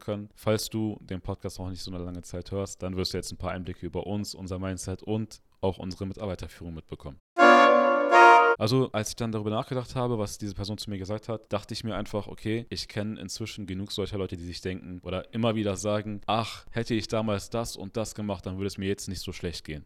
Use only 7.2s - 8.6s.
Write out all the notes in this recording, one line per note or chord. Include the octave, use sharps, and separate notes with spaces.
B3 D4 F4 C#5
F4 A#4 C#5 D#5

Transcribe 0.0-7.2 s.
können. Falls du den Podcast noch nicht so eine lange Zeit hörst, dann wirst du jetzt ein paar Einblicke über uns, unser Mindset und auch unsere Mitarbeiterführung mitbekommen.